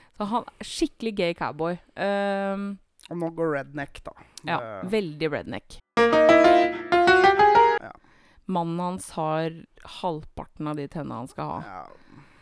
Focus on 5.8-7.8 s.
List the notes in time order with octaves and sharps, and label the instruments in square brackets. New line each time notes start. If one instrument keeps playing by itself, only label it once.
[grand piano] A#3
D#4
E4
F4
F4
F#4
G4
G#4
A#4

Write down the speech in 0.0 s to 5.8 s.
Så han er skikkelig gay cowboy. Uh, Og nå går redneck, da. ja, Det- veldig redneck.